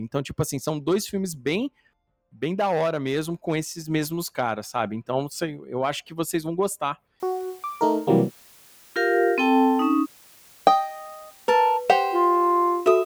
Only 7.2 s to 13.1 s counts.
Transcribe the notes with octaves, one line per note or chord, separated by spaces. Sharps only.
F#4
D6
A3 D#4 A#4
C3 E3 F#3 G3 A#3
F4 G4 A#4 F5
C4 A4 G5 A5
C#4 D#4
D#5 G5
A#4 B4 A5
G4 C5 F#5
F4
F#4 A4 E5 D#6